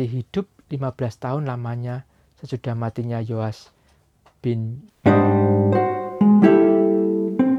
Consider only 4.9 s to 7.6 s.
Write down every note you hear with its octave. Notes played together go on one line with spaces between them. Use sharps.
G#2 G3 D4 C5 D#5
F#4 C5
G#3
G3 A#3 E4 G4 A4 E5
C4